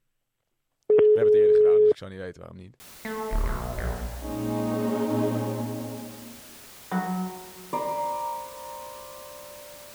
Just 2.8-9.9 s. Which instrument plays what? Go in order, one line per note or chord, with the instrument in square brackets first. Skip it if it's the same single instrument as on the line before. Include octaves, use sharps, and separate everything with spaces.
[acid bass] A3
D1
B1
A#1
[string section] A#2 G#3 C4 C#4 D#4
[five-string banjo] F#3
[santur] C5 D5 A#5 B5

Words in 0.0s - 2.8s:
We hebben het eerder gedaan, dus ik zou niet weten waarom niet.